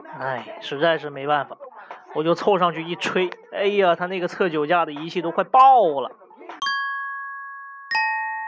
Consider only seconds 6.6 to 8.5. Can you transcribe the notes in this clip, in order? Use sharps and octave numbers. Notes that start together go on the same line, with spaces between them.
C#6 G#6
A5 A#6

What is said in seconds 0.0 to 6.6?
哎，实在是没办法，我就凑上去一吹，哎呀，他那个测酒驾的仪器都快爆了。